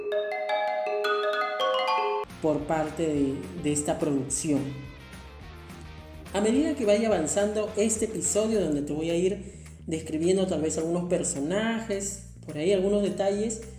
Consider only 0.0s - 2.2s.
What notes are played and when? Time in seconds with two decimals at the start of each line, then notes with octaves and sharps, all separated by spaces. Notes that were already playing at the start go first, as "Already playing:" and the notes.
Already playing: G#4
0.12 D#5
0.32 F#5
0.49 D#5 G#5
0.68 F#5
0.87 G#4
1.04 G#4 D#6 F#6
1.23 D#5
1.33 D#6 F#6
1.41 F#5
1.60 C5 C#6
1.74 F#5 C6
1.88 A5 C#6
1.98 G#4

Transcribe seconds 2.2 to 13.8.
por parte de, esta producción. A medida que vaya avanzando este episodio donde te voy a ir describiendo tal vez algunos personajes, por ahí algunos detalles,